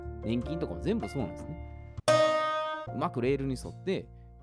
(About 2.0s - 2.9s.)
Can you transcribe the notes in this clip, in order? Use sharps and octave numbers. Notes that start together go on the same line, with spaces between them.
D#4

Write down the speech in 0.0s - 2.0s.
年金とかも全部そうなんですね。